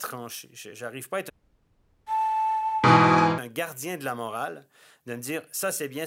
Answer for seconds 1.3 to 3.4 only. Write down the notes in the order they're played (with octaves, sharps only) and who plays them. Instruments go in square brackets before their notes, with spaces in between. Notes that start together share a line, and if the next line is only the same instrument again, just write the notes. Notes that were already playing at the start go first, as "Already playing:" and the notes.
[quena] A5
[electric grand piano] G#2 E3 [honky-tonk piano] B2 [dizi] G#5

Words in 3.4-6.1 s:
un gardien de la morale, de me dire ça c'est bien,